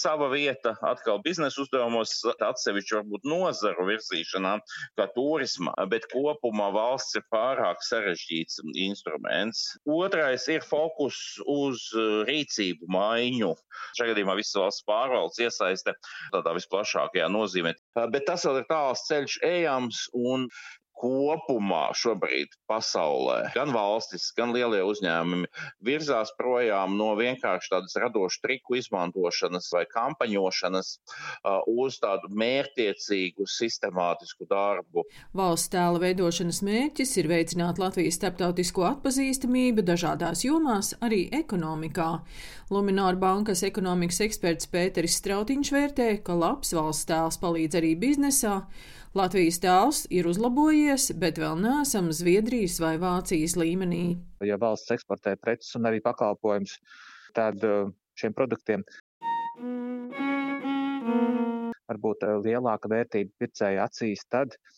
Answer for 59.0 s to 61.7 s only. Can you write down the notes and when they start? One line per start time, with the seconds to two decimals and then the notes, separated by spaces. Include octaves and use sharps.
59.23 A#5
59.58 B3
60.13 C#4 C#5
60.62 C#4
61.04 A#3 B3
61.34 A#3